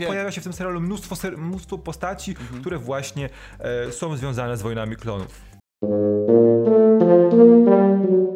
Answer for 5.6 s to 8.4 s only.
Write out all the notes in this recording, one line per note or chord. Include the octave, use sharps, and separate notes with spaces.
G#2
A#2
A3
F3
A#3
G3
F#3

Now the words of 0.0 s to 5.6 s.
Bo pojawia się w tym serialu mnóstwo, mnóstwo postaci, mhm. które właśnie e, są związane z wojnami klonów.